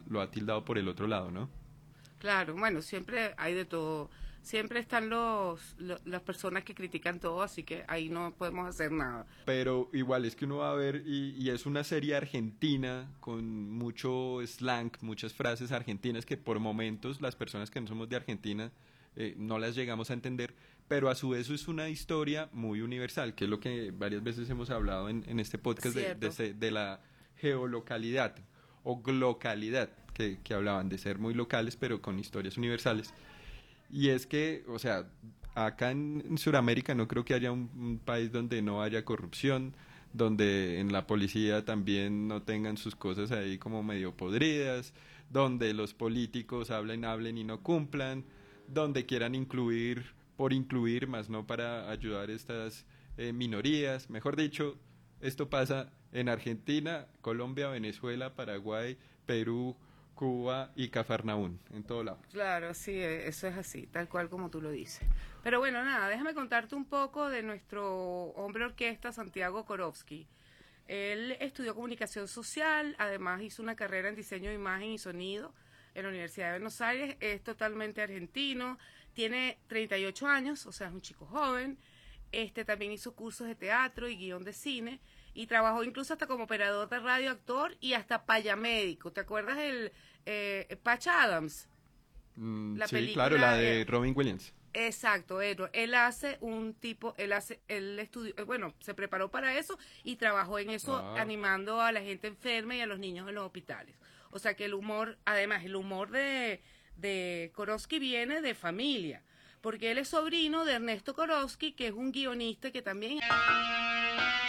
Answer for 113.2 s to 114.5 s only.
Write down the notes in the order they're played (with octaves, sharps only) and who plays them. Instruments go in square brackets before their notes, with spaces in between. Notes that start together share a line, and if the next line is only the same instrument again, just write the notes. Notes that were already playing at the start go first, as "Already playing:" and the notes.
Already playing: [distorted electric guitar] A#3
[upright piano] D#6 F6
E6 F#6
[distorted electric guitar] B3 [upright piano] F6 G6